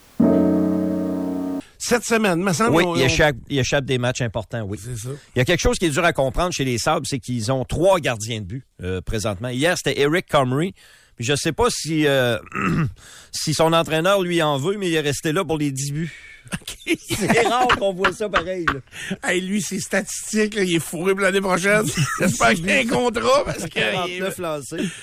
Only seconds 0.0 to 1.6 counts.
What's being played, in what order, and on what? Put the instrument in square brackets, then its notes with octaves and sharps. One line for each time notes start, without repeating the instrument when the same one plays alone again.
[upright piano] F#2 D#3 F#3 A3 D#4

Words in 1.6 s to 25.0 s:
cette semaine, me semble. oui, on- il on- échappe, il échappe des matchs importants, oui. C'est ça. Il y a quelque chose qui est dur à comprendre chez les Sabres, c'est qu'ils ont trois gardiens de but euh, présentement. Hier, c'était Eric Comrie. Puis je sais pas si euh, si son entraîneur lui en veut, mais il est resté là pour les 10 buts. Okay. c'est rare qu'on voit ça pareil. Là. Hey, lui, ses statistiques, il est fourré pour l'année prochaine. J'espère qu'il a un contrat parce que.